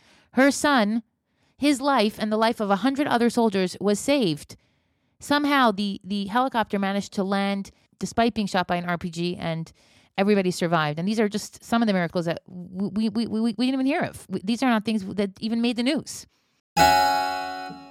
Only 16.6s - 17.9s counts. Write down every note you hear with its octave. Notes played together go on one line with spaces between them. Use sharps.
C#4 F#4 E5 G#5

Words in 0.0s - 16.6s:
her son, his life, and the life of a hundred other soldiers was saved somehow the the helicopter managed to land despite being shot by an RPG and everybody survived. And these are just some of the miracles that we we, we, we, didn't even hear of. These are not things that even made the news.